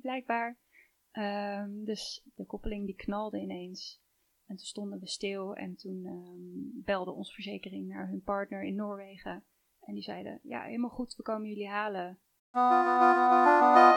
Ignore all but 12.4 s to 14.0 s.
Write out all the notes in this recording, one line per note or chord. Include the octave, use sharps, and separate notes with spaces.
B3
F4
B3
F4
B3
F4
D4
B3
F4 D#5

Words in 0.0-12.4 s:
blijkbaar. Ehm, dus de koppeling die knalde ineens. En toen stonden we stil en toen ehm, belde onze verzekering naar hun partner in Noorwegen. En die zeiden, ja, helemaal goed, we komen jullie halen